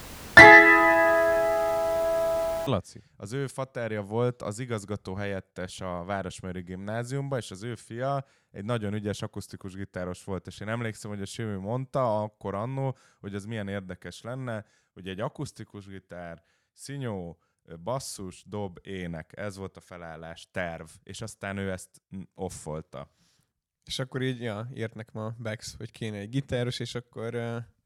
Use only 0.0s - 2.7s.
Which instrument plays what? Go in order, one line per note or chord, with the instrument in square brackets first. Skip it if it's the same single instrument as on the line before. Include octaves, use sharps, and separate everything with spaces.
[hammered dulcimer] E4 G#4 [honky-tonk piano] A6 B6